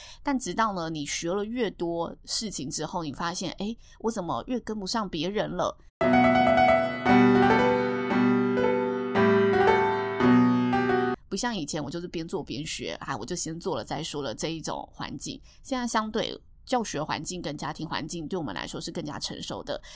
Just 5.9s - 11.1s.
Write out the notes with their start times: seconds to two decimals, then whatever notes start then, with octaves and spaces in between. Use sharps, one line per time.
6.01 B2 F#3 E5
6.13 F#5
6.24 E5
6.35 F#5
6.47 E5
6.57 F#5
6.68 E5
7.05 B2 G3 F#5
7.35 F#4
7.42 G4
7.50 A4
7.59 B4
8.10 B2 G3
8.57 B4
8.63 A4
9.15 A2 G3 G4
9.53 F#4
9.60 G4
9.67 A4
10.20 B2 F#3
10.73 G4
10.89 F#4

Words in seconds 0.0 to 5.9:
但直到呢，你学了越多事情之后，你发现，诶，我怎么越跟不上别人了？